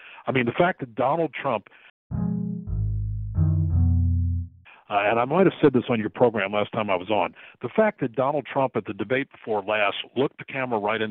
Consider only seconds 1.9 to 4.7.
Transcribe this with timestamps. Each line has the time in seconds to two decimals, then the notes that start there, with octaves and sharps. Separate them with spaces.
2.11 B2 F3 G3 G#3
2.67 G#1
3.35 F#2 D#3 E3
3.70 F2 B2